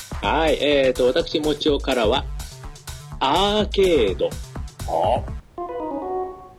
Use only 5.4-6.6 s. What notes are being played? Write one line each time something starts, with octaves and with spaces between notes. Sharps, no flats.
F4
B4
D#4
C#4
F#4